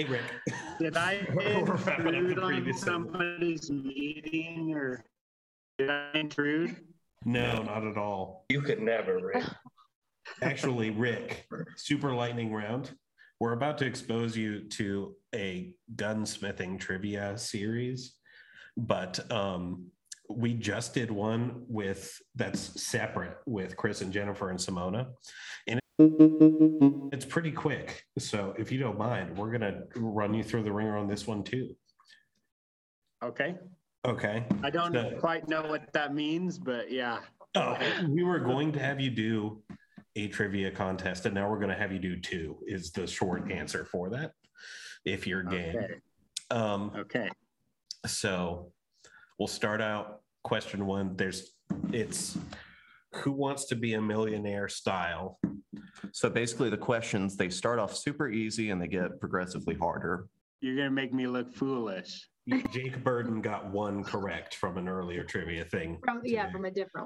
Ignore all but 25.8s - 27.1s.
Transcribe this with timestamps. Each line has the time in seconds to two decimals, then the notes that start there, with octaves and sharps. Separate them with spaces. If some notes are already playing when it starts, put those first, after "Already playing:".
25.99 D#3
26.19 D#3
26.41 D#3
26.60 D#3
26.81 C#3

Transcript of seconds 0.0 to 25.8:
Rick. Did I We're wrapping up the intrude on previous segment. somebody's meeting or did I intrude? No, not at all. You could never, Rick. Actually, Rick, super lightning round. We're about to expose you to a gunsmithing trivia series, but um, we just did one with that's separate with Chris and Jennifer and Simona, and